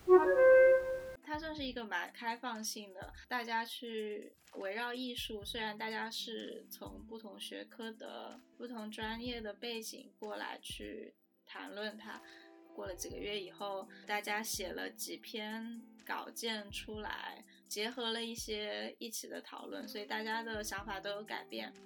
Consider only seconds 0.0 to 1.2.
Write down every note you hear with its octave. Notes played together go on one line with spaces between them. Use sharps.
F#4
D#4
C#5
C5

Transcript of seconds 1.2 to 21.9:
它算是一个蛮开放性的，大家去围绕艺术，虽然大家是从不同学科的不同专业的背景过来去谈论它。过了几个月以后，大家写了几篇稿件出来，结合了一些一起的讨论，所以大家的想法都有改变。